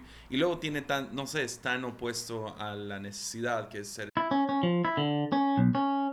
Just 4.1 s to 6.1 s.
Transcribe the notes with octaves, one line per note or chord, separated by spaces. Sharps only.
E4
C#4
C#4
F3
E4
D3
C#4
B1
C#4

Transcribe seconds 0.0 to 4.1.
Y luego tiene tan, no sé, es tan opuesto a la necesidad que es ser